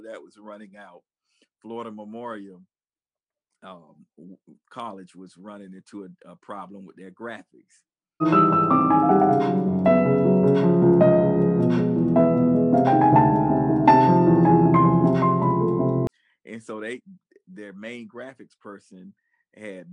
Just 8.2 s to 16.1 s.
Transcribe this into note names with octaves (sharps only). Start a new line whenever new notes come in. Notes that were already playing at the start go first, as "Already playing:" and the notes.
Already playing: D#3 E3 D#6
G3 E6
G#2 E6
C4 D6
D#3 G#5
F5
G3 F#5
F#5
C#3 F5
F#3
F#2
B3 E5
C#3
F#3
C#3
F3
C#2
C#2 D#5
C#3
F3
B2
G#3
E2
B3 E5
B2
G#3
C3 F5
G5
D#3
G#5
D2 A5
G#3
C3
D#3
C3 A5
F3
E2
E2 G#5
C3
C6
F3
C3
F3 C6
C#2 B5
A3
C3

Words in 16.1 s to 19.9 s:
and so they their main graphics person had